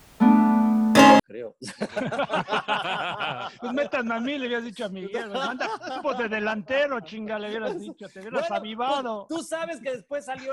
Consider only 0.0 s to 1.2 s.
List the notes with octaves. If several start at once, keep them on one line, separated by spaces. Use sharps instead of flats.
A3 B3 D4
D#3 C#4 C5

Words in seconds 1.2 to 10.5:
creo? Pues métanme a mí, le habías dicho a Miguel. Manda pues de delantero, chinga, le hubieras dicho, te hubieras Bueno, avivado. Tú, tú sabes que después salió